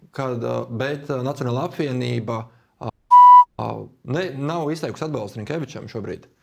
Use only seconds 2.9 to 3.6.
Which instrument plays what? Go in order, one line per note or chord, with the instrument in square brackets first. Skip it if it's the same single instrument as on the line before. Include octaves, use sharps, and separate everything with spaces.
[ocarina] B5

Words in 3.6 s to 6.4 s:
ne, nav izteikusi atbalstu Rinkevičam šobrīd.